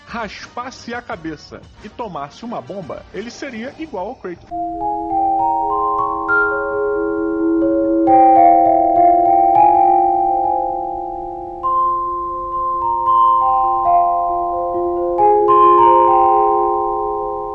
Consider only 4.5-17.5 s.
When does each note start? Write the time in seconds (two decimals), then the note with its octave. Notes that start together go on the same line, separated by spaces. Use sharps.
4.51 E4 F5
4.73 G#4
4.81 G#5
4.95 E4
5.10 G5
5.18 C#5
5.39 C#5 A#5
5.62 G#4
5.70 C6
5.85 C#5
5.98 C#6
6.07 E4
6.29 G#4 F6
6.51 C#5
6.73 G#4
6.95 E4
7.17 E4
7.39 E4
7.62 C#5
7.85 E4
8.06 C5 G5
8.28 C5
8.36 F5
8.52 C5
8.65 E5
8.74 F4
8.96 F4 F5
9.18 F4
9.25 G5
9.40 F4
9.55 G#5
9.63 F4
9.75 G5
9.85 F4 G#5
10.07 F4
10.14 G5
10.29 C5
10.44 G#5
10.51 C5
10.74 F4
10.96 F4
11.18 F4
11.40 F4
11.63 C5 C6
11.85 F4
12.07 F4
12.29 C5
12.51 C5 C6
12.74 F4
12.82 A#5
12.96 C5
13.06 C6
13.12 A#5
13.18 C5
13.41 C5 G5
13.63 F4
13.85 C5 F5
14.08 C5
14.29 F4
14.52 C5
14.74 F4
14.97 C5
15.18 G#4 G#5
15.42 F4
15.48 C6
15.63 F4
15.78 A#5
15.85 C5
16.07 C5 G5
16.31 G#4
16.52 F4
16.75 F4
16.97 G#4
17.19 C5